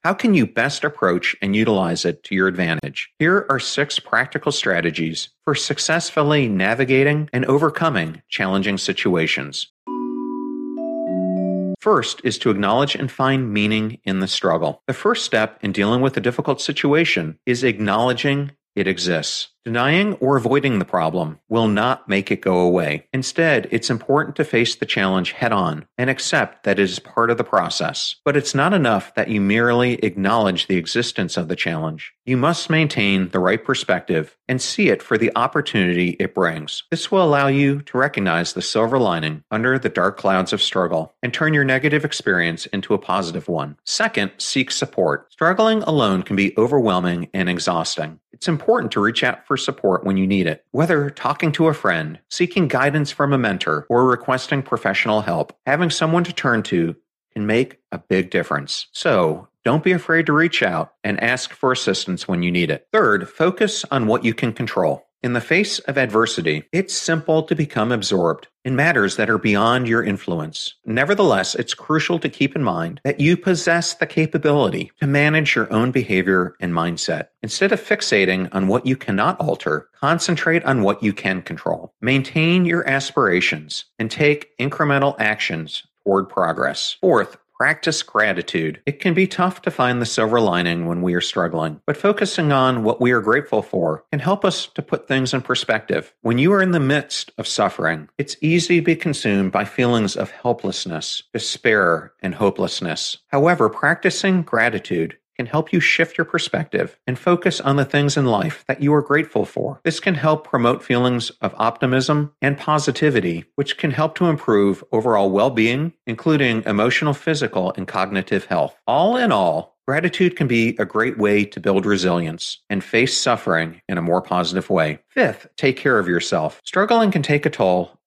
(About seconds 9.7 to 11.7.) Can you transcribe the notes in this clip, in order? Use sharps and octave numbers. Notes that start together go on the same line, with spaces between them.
B3 D4 F#4 B5
E5
F#3 C#4 F#4
D5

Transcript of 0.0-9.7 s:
how can you best approach and utilize it to your advantage? Here are six practical strategies for successfully navigating and overcoming challenging situations.